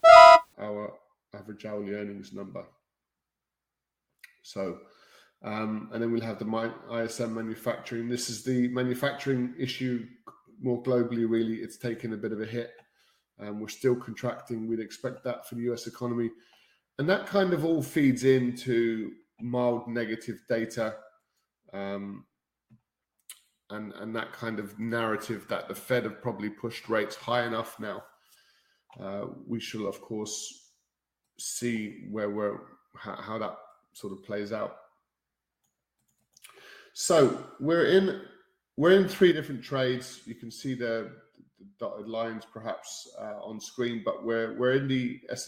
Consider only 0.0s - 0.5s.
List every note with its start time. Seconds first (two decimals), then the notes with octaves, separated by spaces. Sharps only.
0.04 E5
0.08 F5
0.12 D#6
0.16 B5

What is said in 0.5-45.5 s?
our average hourly earnings number. So, um, and then we'll have the ISM manufacturing. This is the manufacturing issue more globally, really. It's taken a bit of a hit. Um, we're still contracting. We'd expect that for the US economy. And that kind of all feeds into mild negative data. Um, and and that kind of narrative that the Fed have probably pushed rates high enough now. Uh, we shall, of course, see where we're how, how that sort of plays out. So we're in we're in three different trades. You can see the, the dotted lines perhaps uh, on screen, but we're we're in the S